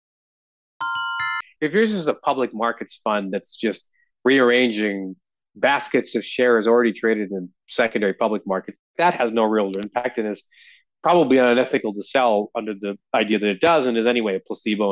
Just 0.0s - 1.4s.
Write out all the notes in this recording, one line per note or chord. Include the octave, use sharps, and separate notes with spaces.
A#5 C6 F6
F#7
E6 A6 C7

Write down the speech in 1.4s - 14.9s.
If yours is a public markets fund that's just rearranging baskets of shares already traded in secondary public markets, that has no real impact and is probably unethical to sell under the idea that it does and is anyway a placebo